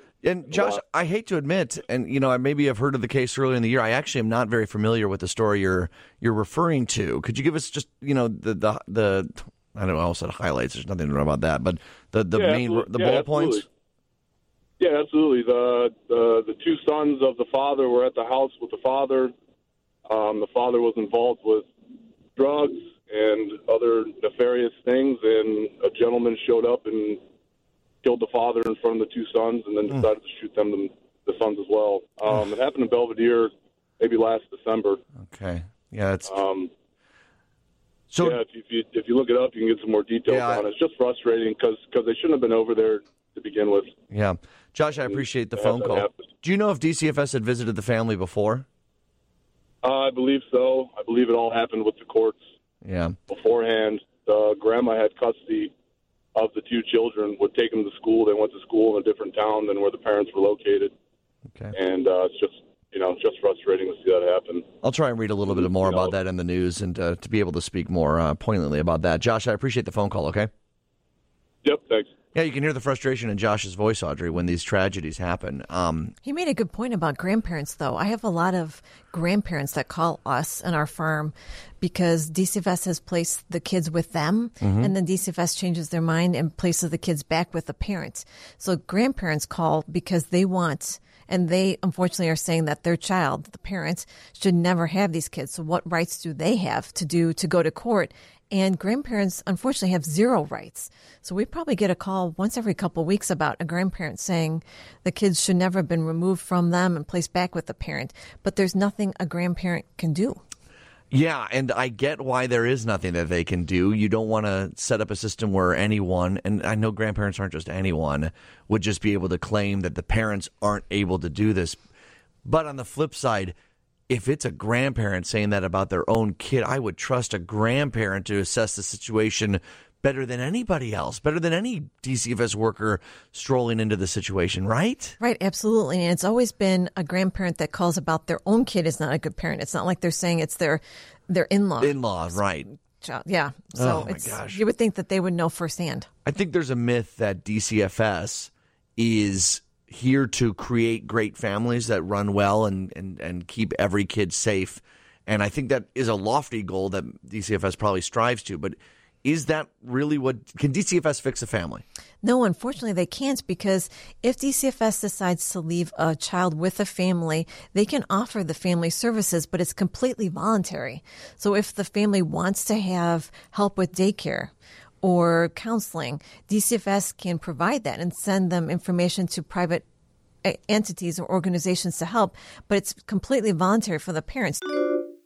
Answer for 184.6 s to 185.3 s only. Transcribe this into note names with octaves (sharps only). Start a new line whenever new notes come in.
D4 F4 F#4 C5 D5